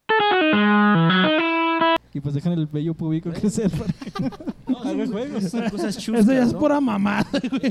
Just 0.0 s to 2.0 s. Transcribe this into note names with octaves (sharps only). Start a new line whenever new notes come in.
A4
G#4
F#4
D#4
G#3
E3
F#3
D#4
E4
E4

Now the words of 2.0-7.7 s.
y pues dejan el vello público crecer. para que no, Haga son- juegos. son cosas chuscas, Eso ya es ¿no? pura mamada, güey.